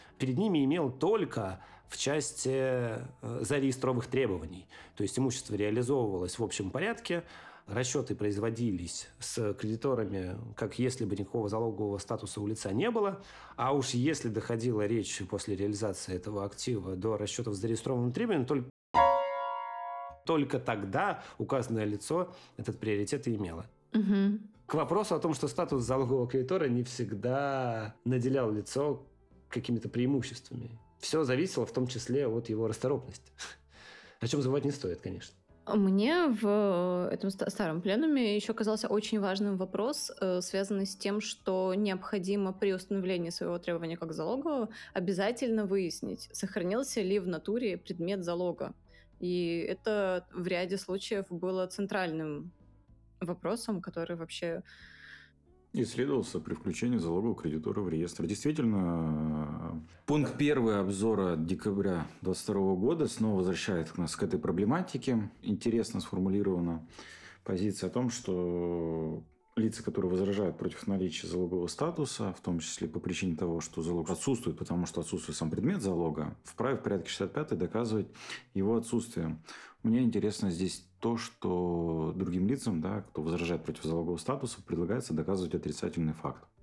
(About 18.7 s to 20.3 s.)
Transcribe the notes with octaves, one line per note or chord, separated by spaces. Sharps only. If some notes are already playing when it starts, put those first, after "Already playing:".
C#5 F5 A#5 B5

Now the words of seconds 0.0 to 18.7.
перед ними имел только в части э, зареестровых требований. То есть имущество реализовывалось в общем порядке, расчеты производились с кредиторами, как если бы никакого залогового статуса у лица не было, а уж если доходила речь после реализации этого актива до расчетов с зарегистрированным требованием, только,